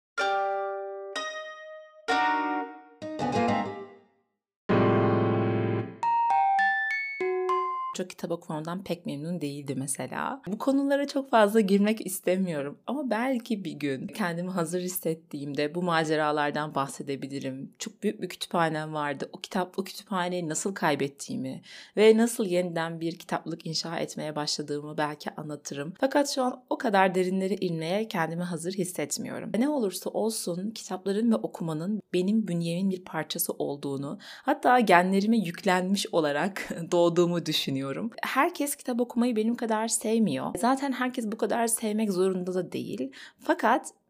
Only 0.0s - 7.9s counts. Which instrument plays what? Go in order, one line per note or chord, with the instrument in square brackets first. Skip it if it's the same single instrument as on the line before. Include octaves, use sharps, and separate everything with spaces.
[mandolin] G4 D5 F6
D#5
D4 D#4 F#4 A#4
[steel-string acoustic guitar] D#4
D2 C#3 B3 F#4
A#3 F4 A4 B4 C5 G#5
D#3 G#3 C4 E5 F5 A#5
G4
[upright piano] A2 C3 F3 G3 G#3
[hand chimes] A#5
G5
A6
C#7
F#4
C6